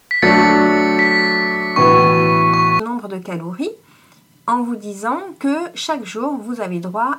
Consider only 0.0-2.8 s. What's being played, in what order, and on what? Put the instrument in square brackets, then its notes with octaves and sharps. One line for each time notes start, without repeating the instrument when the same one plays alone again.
[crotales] B6
[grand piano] F#3 A3 D4 [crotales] A6 C#7
[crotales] B6
[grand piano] A2 E3 B3 F#4 [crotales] C#6
[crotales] C#6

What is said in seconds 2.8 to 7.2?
nombre de calories en vous disant que chaque jour, vous avez droit